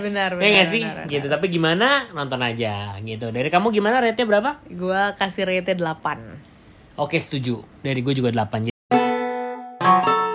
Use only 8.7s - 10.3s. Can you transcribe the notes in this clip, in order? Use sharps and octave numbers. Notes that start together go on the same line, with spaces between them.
B3 A4
F3 F#3
A4 A#5